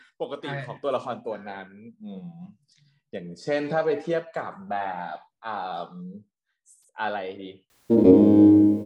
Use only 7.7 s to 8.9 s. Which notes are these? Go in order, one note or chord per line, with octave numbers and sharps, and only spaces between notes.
A#2
G#2
F#2
G#2